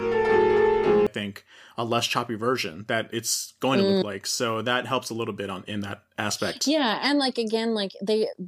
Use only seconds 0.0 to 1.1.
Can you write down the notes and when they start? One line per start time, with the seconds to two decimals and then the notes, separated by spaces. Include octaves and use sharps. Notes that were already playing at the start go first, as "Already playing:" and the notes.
Already playing: A2 F#3 A#4
0.12 A4
0.25 A4
0.29 A2 F#3 G#4
0.49 G#4
0.57 A4
0.83 A2 F3 G#3 G#4